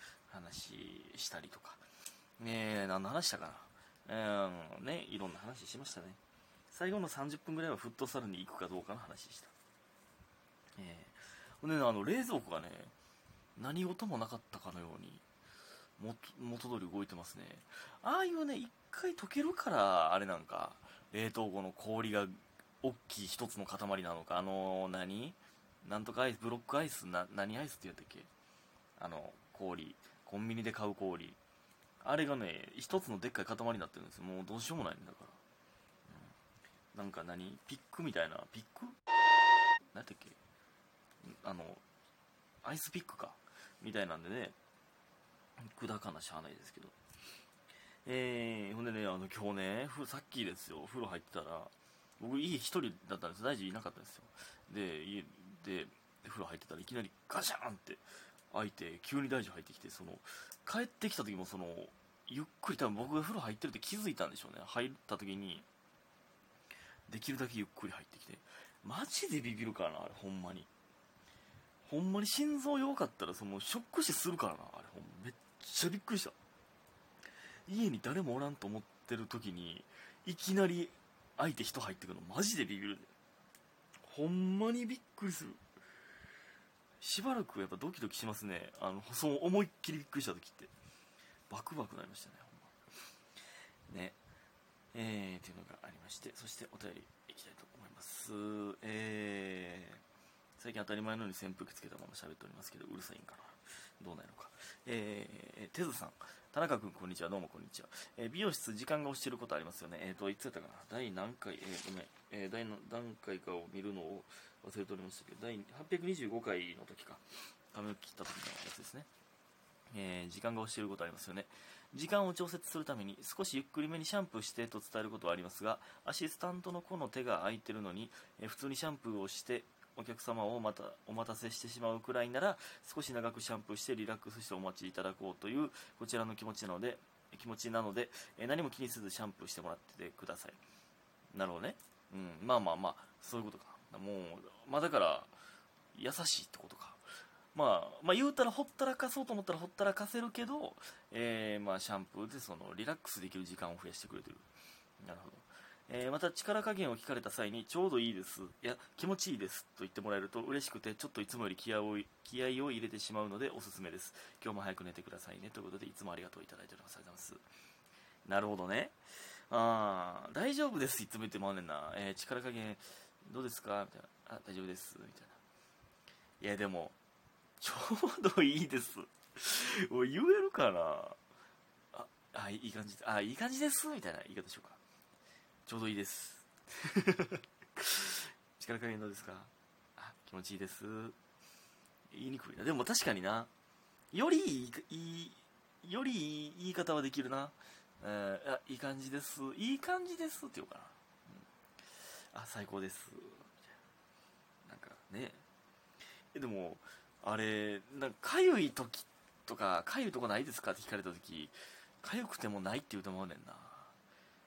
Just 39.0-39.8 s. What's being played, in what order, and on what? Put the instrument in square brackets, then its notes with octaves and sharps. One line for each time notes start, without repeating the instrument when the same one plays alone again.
[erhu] A#5